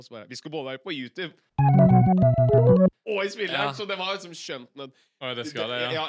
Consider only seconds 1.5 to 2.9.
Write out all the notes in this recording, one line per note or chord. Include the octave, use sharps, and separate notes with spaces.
C#3 G#5
F#5
F#3 E5
B2 F#5
F#3
D#5
B2 E5
B2
G#4
B2 A#4
F#3 B4
C#5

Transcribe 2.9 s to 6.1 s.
og i spilleren! Ja. Så det var liksom skjønt med Oi, det skal det, ja.